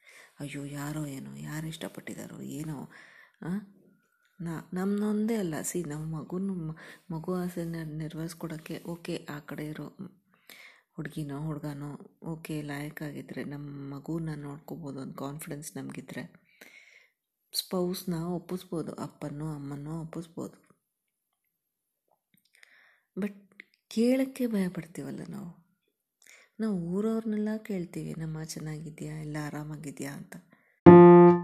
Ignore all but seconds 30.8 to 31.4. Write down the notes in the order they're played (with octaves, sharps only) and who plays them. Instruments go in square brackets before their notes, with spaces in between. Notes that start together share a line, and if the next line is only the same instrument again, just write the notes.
[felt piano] F3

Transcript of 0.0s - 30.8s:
ಅಯ್ಯೋ, ಯಾರೋ ಏನೋ, ಯಾರು ಇಷ್ಟಪಟ್ಟಿದ್ದಾರೋ ಏನೋ ನಾ ನಮ್ಮನ್ನೊಂದೇ ಅಲ್ಲ. ಸಿ ನಮ್ಮ ಮಗುನು, ಮಗು ಆಸೆನ ನಿರ್ವಹಿಸ್ಕೊಡೋಕ್ಕೆ ಓಕೆ, ಆ ಕಡೆ ಇರೋ ಹುಡುಗಿನೋ, ಹುಡುಗನೋ ಓಕೆ ಲಾಯಕ್ಕಾಗಿದ್ದರೆ ನಮ್ಮ ಮಗುನ ನೋಡ್ಕೋಬೋದು ಒಂದು ಕಾನ್ಫಿಡೆನ್ಸ್ ನಮಗಿದ್ರೆ ಸ್ಪೌಸ್ನ ಒಪ್ಪಿಸ್ಬೋದು, ಅಪ್ಪನೋ, ಅಮ್ಮನೋ ಒಪ್ಪಿಸ್ಬೋದು. ಬಟ್ ಕೇಳೋಕ್ಕೆ ಭಯಪಡ್ತೀವಲ್ಲ ನಾವು? ನಾವು ಊರವ್ರನ್ನೆಲ್ಲ ಕೇಳ್ತೀವಿ, ನಮ್ಮ ಚೆನ್ನಾಗಿದೆಯಾ, ಎಲ್ಲ ಆರಾಮಾಗಿದೆಯಾ? ಅಂತ.